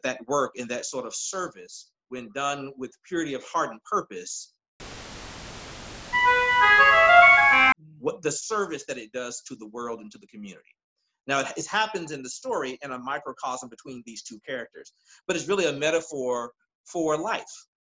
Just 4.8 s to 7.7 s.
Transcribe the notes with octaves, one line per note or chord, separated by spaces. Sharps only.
B5
B4
B5
G#4
C#5
E5
F5
C#6
G#5
C4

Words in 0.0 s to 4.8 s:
that work and that sort of service, when done with purity of heart and purpose,